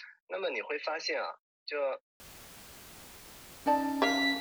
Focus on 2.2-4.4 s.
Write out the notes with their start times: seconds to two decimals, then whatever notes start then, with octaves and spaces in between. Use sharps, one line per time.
3.66 C#4 D#4 D5 A5
4.02 A#4 E5 F5 B6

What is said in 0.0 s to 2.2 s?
那么你会发现啊，就